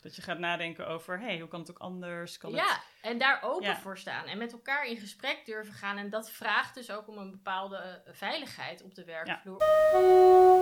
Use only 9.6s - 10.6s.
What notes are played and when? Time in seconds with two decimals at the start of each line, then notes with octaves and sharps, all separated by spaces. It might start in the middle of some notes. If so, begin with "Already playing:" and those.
9.61 D#5
9.94 F#4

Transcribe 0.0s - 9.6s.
Dat je gaat nadenken over, hey, hoe kan het ook anders? Kan ja, en daar open voor staan. En met elkaar in gesprek durven gaan. En dat vraagt dus ook om een bepaalde eh, veiligheid op de werkvloer.